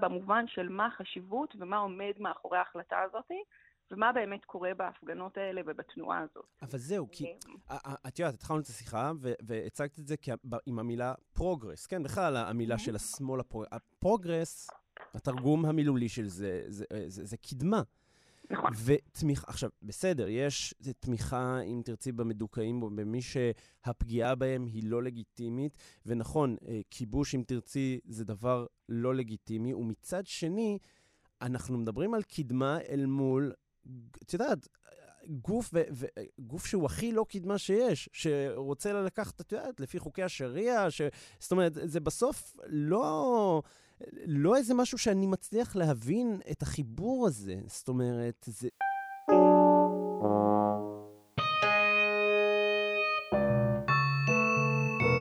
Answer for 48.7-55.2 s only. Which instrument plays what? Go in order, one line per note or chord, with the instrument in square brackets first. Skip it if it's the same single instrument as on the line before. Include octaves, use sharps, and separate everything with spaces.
[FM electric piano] G5
[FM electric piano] F#3 G#4 [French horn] D4
[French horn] G#2
[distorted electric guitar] D#5
[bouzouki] G#3
[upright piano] C#2 D5
[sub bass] B2
[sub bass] C#3 [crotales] C#6 [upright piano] E6 A6
[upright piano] A3 A4 B4 [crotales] E7
[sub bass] C#3
[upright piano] F1 B3 A#4 [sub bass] B2 [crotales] C#7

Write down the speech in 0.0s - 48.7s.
במובן של מה החשיבות ומה עומד מאחורי ההחלטה הזאת, ומה באמת קורה בהפגנות האלה ובתנועה הזאת. אבל זהו, כי אה, את יודעת, התחלנו את השיחה והצגת את זה עם המילה progress, כן? בכלל, המילה של השמאל, ה prog- ה progress, התרגום המילולי של זה, זה, זה, קדמה. נכון. ותמיכה, עכשיו, בסדר, יש תמיכה, אם תרצי, במדוכאים, במי שהפגיעה בהם היא לא לגיטימית, ונכון, אה, כיבוש, אם תרצי, זה דבר לא לגיטימי, ומצד שני, אנחנו מדברים על קדמה אל מול, את יודעת, גוף, ו, ו, גוף שהוא הכי לא קדמה שיש, שרוצה לקחת, את יודעת, לפי חוקי השריעה, ש... זאת אומרת, זה בסוף לא, לא איזה משהו שאני מצליח להבין את החיבור הזה. זאת אומרת, זה,